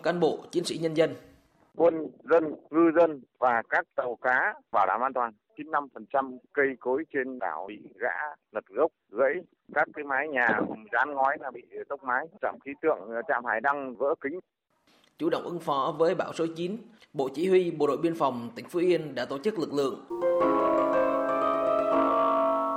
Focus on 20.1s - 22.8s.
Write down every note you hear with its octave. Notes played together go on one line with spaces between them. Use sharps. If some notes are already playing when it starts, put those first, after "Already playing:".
Already playing: F#3 A#3 F4
C5
G#3 C#4 E4 C#5
C#5
D5
C5 C#5
D5
D#5
D#5
E5
E5
A#3 C#4 E4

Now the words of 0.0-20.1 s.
cán bộ, chiến sĩ nhân dân quân dân, ngư dân và các tàu cá bảo đảm an toàn. 95% cây cối trên đảo bị gã, lật gốc, gãy. Các cái mái nhà dán ngói là bị tốc mái. Trạm khí tượng trạm Hải Đăng vỡ kính. Chủ động ứng phó với bão số 9, Bộ Chỉ huy Bộ đội Biên phòng tỉnh Phú Yên đã tổ chức lực lượng,